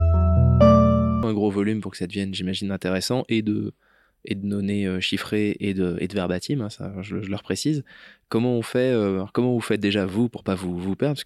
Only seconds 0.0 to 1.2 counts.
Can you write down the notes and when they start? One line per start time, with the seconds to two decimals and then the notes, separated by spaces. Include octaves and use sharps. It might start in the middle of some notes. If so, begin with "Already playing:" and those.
Already playing: E2 E5 E6
0.14 F#3
0.37 B2
0.61 A3 D5 D6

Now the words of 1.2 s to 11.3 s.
un gros volume pour que ça devienne, j'imagine, intéressant et de et de données euh, chiffrées et de, et de verbatim, hein, ça je, je, leur précise. Comment on fait, euh, comment vous faites déjà vous pour pas vous, vous perdre, parce